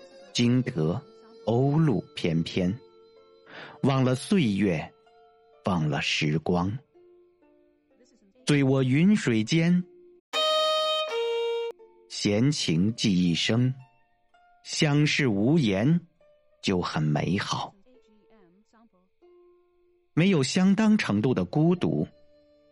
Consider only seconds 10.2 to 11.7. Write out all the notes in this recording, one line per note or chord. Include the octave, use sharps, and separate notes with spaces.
D#5
A#4